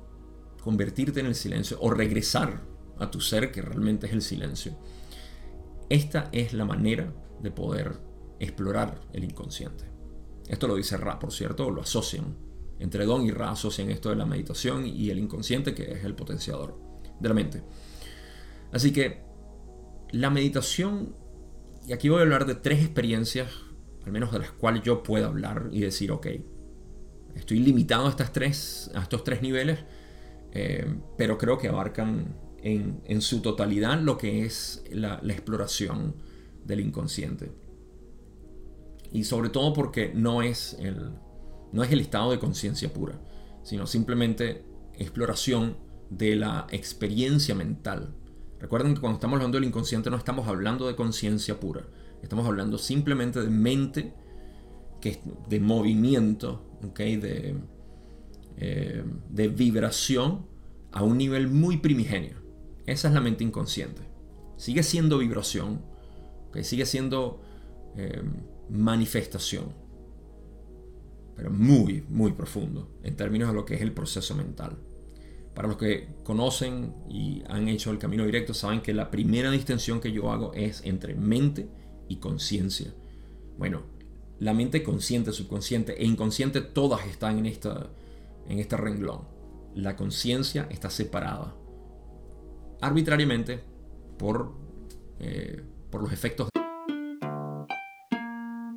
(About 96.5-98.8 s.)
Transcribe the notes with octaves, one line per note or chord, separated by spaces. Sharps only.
E4
D4
D2
G5
A#3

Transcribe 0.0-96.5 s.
convertirte en el silencio o regresar a tu ser que realmente es el silencio. Esta es la manera de poder explorar el inconsciente. Esto lo dice Ra, por cierto, lo asocian. Entre Don y Ra asocian esto de la meditación y el inconsciente, que es el potenciador de la mente. Así que la meditación, y aquí voy a hablar de tres experiencias, al menos de las cuales yo puedo hablar y decir, ok, estoy limitado a, estas tres, a estos tres niveles, eh, pero creo que abarcan en, su totalidad lo que es la, exploración del inconsciente. Y sobre todo porque no es el, no es el estado de conciencia pura, sino simplemente exploración de la experiencia mental Recuerden que cuando estamos hablando del inconsciente no estamos hablando de conciencia pura. Estamos hablando simplemente de mente, que de movimiento, de, eh, de vibración a un nivel muy primigenio. Esa es la mente inconsciente. Sigue siendo vibración, sigue siendo eh, manifestación, pero muy, muy profundo en términos de lo que es el proceso mental. Para los que conocen y han hecho el camino directo, saben que la primera distinción que yo hago es entre mente y conciencia. Bueno, la mente consciente, subconsciente e inconsciente, todas están en, esta, en este renglón. La conciencia está separada arbitrariamente por, eh, por los efectos